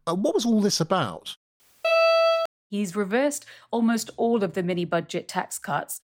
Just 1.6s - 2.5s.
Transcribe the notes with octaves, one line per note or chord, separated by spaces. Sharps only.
E5